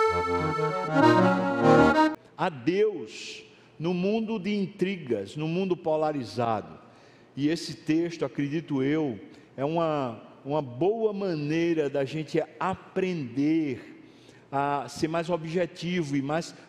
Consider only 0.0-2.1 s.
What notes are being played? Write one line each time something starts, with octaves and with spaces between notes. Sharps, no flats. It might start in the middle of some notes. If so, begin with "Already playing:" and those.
Already playing: A4
F2
F2
D#3
D#3
F#3
D#3
C#4
A#2 D#4
F#3
C#4
A#2
A#2 C#4
D#3 C4
D#2 C#4
D#4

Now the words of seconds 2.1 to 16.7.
a Deus no mundo de intrigas, no mundo polarizado? E esse texto, acredito eu, é uma, uma boa maneira da gente aprender a ser mais objetivo e mais